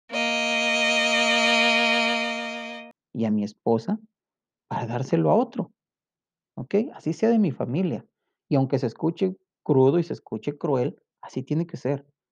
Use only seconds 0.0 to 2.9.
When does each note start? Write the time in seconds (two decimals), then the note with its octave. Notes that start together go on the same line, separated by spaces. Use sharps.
0.12 A#3 D#5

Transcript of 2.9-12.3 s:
y a mi esposa, para dárselo a otro, ¿okey? Así sea de mi familia. Y aunque se escuche crudo y se escuche cruel, así tiene que ser.